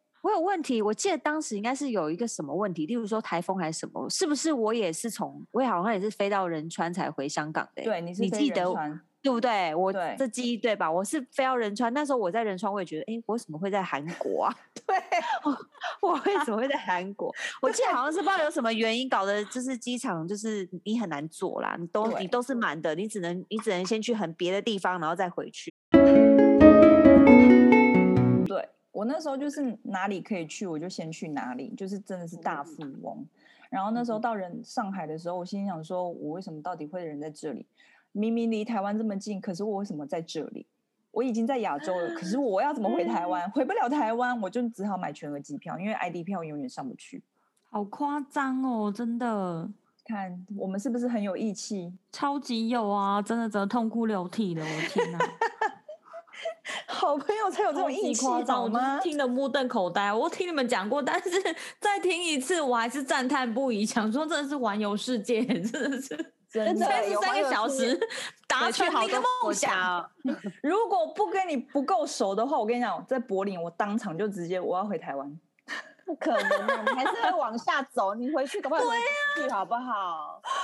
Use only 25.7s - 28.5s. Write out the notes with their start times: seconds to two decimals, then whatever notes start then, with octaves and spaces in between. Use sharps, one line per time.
25.94 C#4 E4
26.15 A3
26.39 G#4
26.60 A3 D#4
26.82 E4
27.05 C#4 E4
27.16 C#4
27.27 B3 A4
27.50 F#4
27.72 A4
27.94 F#3
28.16 B2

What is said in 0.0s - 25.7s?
我有问题，我记得当时应该是有一个什么问题，例如说台风还是什么，是不是？我也是从，我也好像也是飞到仁川才回香港的。对，你是飞仁川。对不对？我这记忆对吧？我是飞到仁川，那时候我在仁川，我也觉得，哎，我为什么会在韩国啊？对，我，我为什么会在韩国？我记得好像是不知道有什么原因搞的，就是机场就是你很难坐啦，你都你都是满的，你只能你只能先去很别的地方，然后再回去。